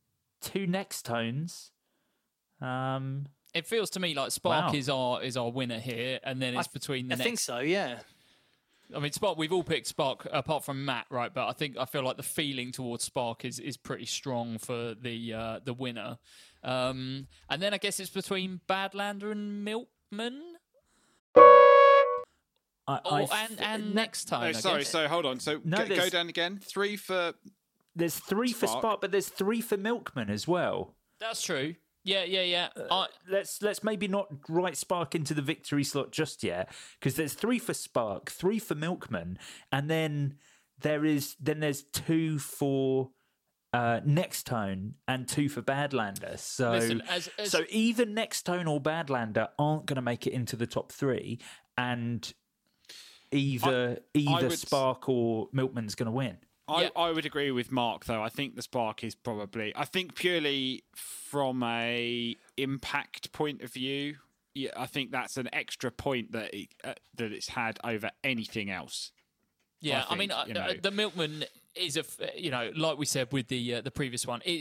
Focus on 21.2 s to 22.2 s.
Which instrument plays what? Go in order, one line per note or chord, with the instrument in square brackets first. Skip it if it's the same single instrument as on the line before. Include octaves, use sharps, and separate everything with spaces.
[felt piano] B4 D5 C#6 [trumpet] C#5